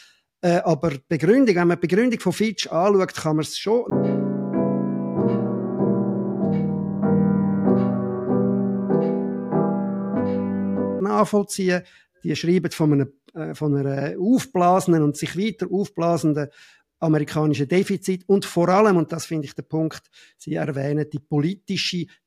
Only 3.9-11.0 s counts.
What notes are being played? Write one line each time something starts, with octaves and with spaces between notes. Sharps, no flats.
C#3 G3 B3 E4
C#3 G3 B3 E4
C#2 B2 G3 A#3 E4
C#2 B2 G3 A#3 E4
G2 D#3 A#3
G2 D#3 A#3
B2 G3 B3 G4
B2 G3 B3 G4
E3 G3 B3 G4 A#4
E3 G3 B3 G4 A#4
G2 G3 B3
G3 B3